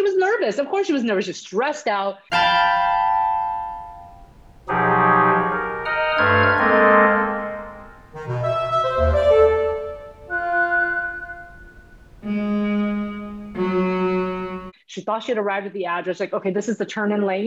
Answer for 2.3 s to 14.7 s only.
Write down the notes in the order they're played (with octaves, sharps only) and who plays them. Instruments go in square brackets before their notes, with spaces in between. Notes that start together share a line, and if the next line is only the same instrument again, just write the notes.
[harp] F5 G5 A5 B5
[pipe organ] B2 F3 F#3 D#4 G4 G#4
A#4
D#5 F#5 G5 A#5 D#6 F6
G2 A3 B4 C5 F6 G#6
G#3 A#3 C4 A4 A#4 D#5
[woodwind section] D#3
B2
E5
E5
C5
D#2
D5
A4
[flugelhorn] F4 [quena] F#6
[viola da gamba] G#3
F#3